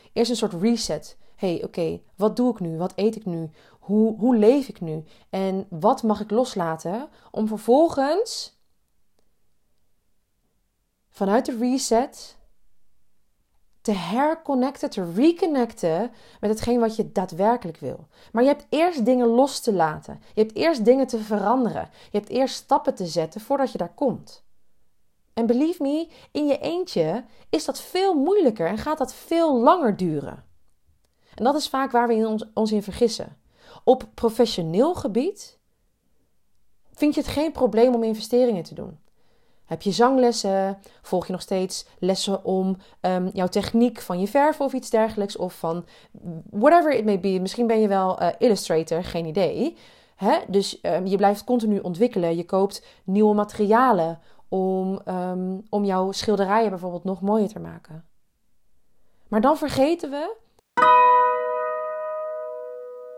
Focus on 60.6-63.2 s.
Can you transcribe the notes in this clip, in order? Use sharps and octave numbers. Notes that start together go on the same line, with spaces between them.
B4 D#5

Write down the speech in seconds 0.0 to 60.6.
Eerst een soort reset. hey, oké, wat doe ik nu? Wat eet ik nu? Hoe, hoe leef ik nu? En wat mag ik loslaten? Om vervolgens vanuit de reset te herconnecten, te reconnecten met hetgeen wat je daadwerkelijk wil. Maar je hebt eerst dingen los te laten. Je hebt eerst dingen te veranderen. Je hebt eerst stappen te zetten voordat je daar komt. En believe me, in je eentje is dat veel moeilijker en gaat dat veel langer duren. En dat is vaak waar we ons, in vergissen. Op professioneel gebied vind je het geen probleem om investeringen te doen. Heb je zanglessen? Volg je nog steeds lessen om um, jouw techniek van je verven of iets dergelijks? Of van whatever it may be. Misschien ben je wel uh, illustrator, geen idee. Hè? Dus um, je blijft continu ontwikkelen. Je koopt nieuwe materialen om, um, om jouw schilderijen bijvoorbeeld nog mooier te maken. Maar dan vergeten we